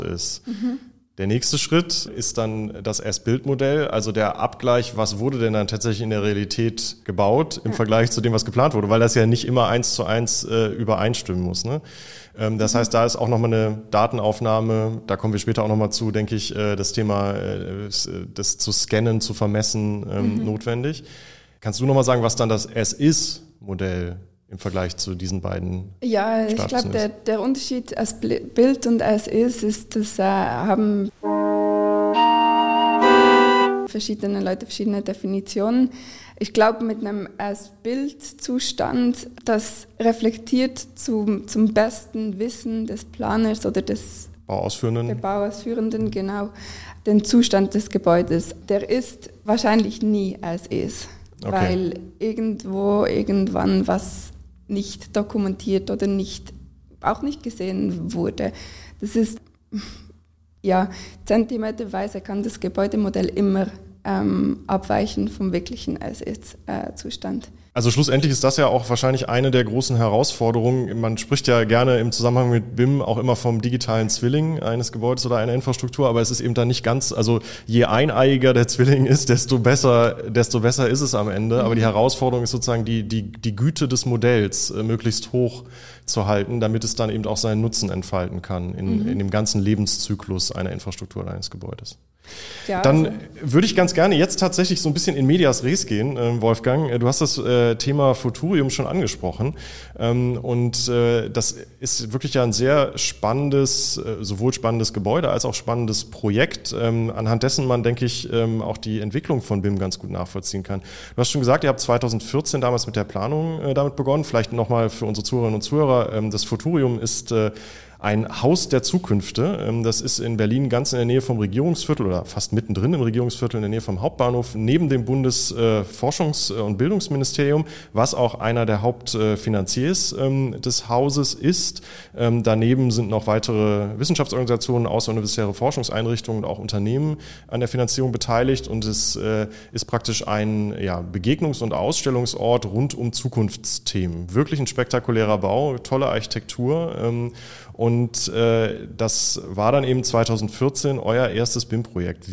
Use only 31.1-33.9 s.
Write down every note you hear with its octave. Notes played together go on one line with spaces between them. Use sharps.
G#3 D#4
G#3 A#3 D#4 A#5
B3 G4 C5 B5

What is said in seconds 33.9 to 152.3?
verschiedene Leute verschiedene Definitionen. Ich glaube, mit einem als Bildzustand, das reflektiert zum, zum besten Wissen des Planers oder des Bauausführenden. Der Bauausführenden, genau, den Zustand des Gebäudes. Der ist wahrscheinlich nie als ist, okay. weil irgendwo, irgendwann was nicht dokumentiert oder nicht auch nicht gesehen wurde. Das ist, ja, zentimeterweise kann das Gebäudemodell immer ähm, abweichen vom wirklichen As-Ist-Zustand. Also schlussendlich ist das ja auch wahrscheinlich eine der großen Herausforderungen. Man spricht ja gerne im Zusammenhang mit BIM auch immer vom digitalen Zwilling eines Gebäudes oder einer Infrastruktur, aber es ist eben dann nicht ganz, also je eineiiger der Zwilling ist, desto besser, desto besser ist es am Ende. Mhm. Aber die Herausforderung ist sozusagen die, die, die Güte des Modells äh, möglichst hoch zu halten, damit es dann eben auch seinen Nutzen entfalten kann in, mhm. in dem ganzen Lebenszyklus einer Infrastruktur oder eines Gebäudes. Ja, Dann also. würde ich ganz gerne jetzt tatsächlich so ein bisschen in Medias Res gehen, äh, Wolfgang. Äh, du hast das äh, Thema Futurium schon angesprochen. Ähm, und äh, das ist wirklich ja ein sehr spannendes, sowohl spannendes Gebäude als auch spannendes Projekt, ähm, anhand dessen man, denke ich, ähm, auch die Entwicklung von BIM ganz gut nachvollziehen kann. Du hast schon gesagt, ihr habt 2014 damals mit der Planung damit begonnen. Vielleicht nochmal für unsere Zuhörerinnen und Zuhörer. Ähm, das Futurium ist ein Haus der Zukünfte. Ähm, das ist in Berlin ganz in der Nähe vom Regierungsviertel oder fast mittendrin im Regierungsviertel in der Nähe vom Hauptbahnhof, neben dem Bundesforschungs- und Bildungsministerium, was auch einer der Hauptfinanziers ähm, des Hauses ist. Ähm, daneben sind noch weitere Wissenschaftsorganisationen, außeruniversitäre Forschungseinrichtungen und auch Unternehmen an der Finanzierung beteiligt und es äh, ist praktisch ein ja, Begegnungs- und Ausstellungsort rund um Zukunftsthemen. Wirklich ein spektakulärer Bau, tolle Architektur und äh, das war dann eben 2014 euer erstes BIM-Projekt.